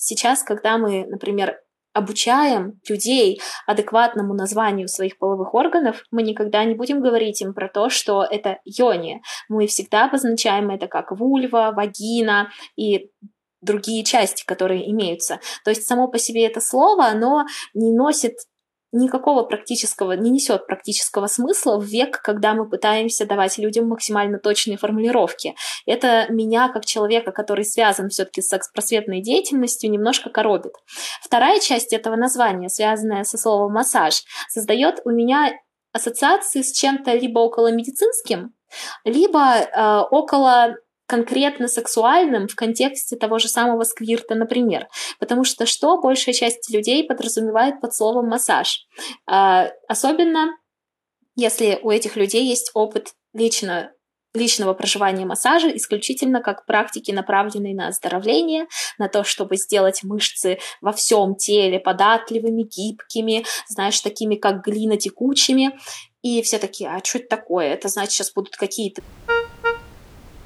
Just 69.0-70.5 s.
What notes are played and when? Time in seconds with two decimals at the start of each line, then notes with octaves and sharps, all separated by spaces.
69.29 A#4
69.64 A#4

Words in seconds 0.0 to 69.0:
сейчас, когда мы, например, обучаем людей адекватному названию своих половых органов, мы никогда не будем говорить им про то, что это йони. Мы всегда обозначаем это как вульва, вагина и другие части, которые имеются. То есть само по себе это слово, оно не носит никакого практического, не несет практического смысла в век, когда мы пытаемся давать людям максимально точные формулировки. Это меня, как человека, который связан все-таки с секс-просветной деятельностью, немножко коробит. Вторая часть этого названия, связанная со словом «массаж», создает у меня ассоциации с чем-то либо около медицинским, либо э, около конкретно сексуальным в контексте того же самого сквирта, например. Потому что что большая часть людей подразумевает под словом массаж? А, особенно если у этих людей есть опыт лично личного проживания массажа исключительно как практики, направленные на оздоровление, на то, чтобы сделать мышцы во всем теле податливыми, гибкими, знаешь, такими как глина текучими. И все такие, а что это такое? Это значит, сейчас будут какие-то